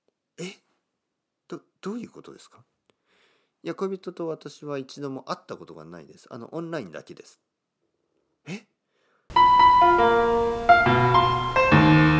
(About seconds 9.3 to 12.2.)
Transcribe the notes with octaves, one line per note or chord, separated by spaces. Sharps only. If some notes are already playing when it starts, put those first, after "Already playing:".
B5
B5
F4
A#3
F5
B2
C6
C5
D#2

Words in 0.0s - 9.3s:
え？どどういうことですか？いや恋人と私は一度も会ったことがないです。あのオンラインだけです。え？